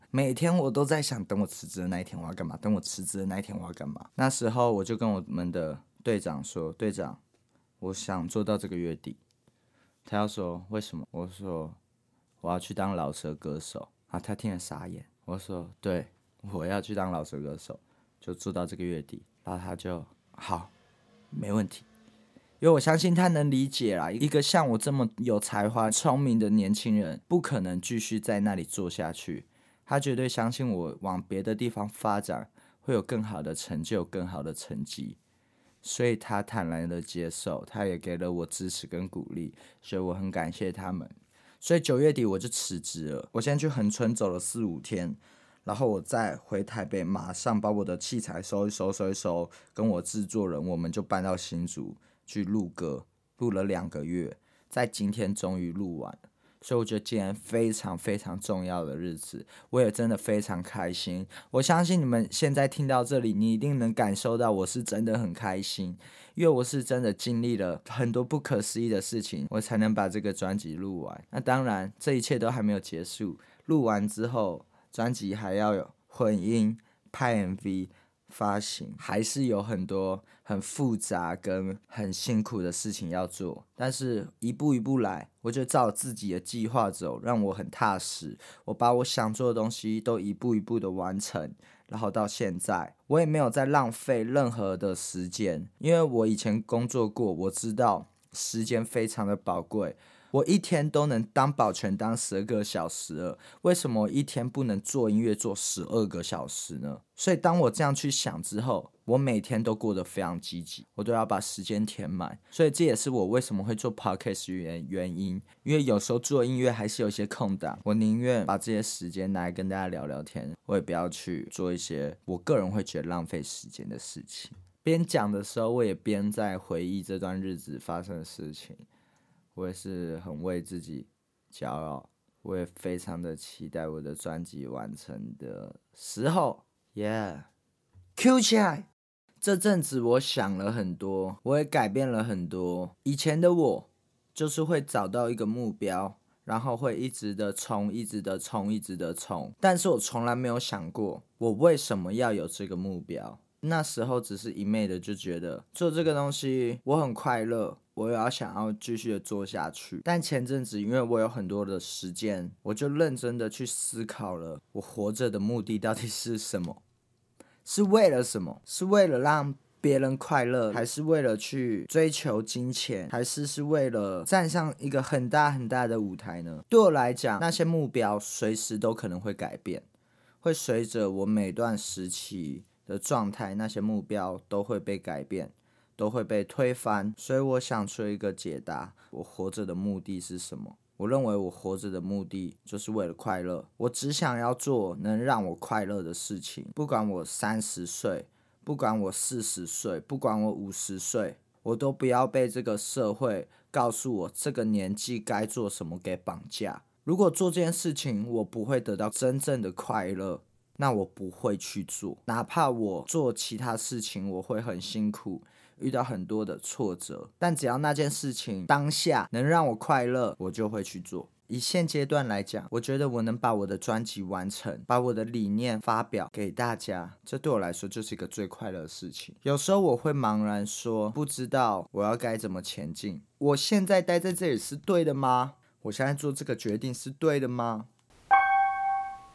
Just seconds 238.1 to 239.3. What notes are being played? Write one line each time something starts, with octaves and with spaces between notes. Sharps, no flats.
G5 C#6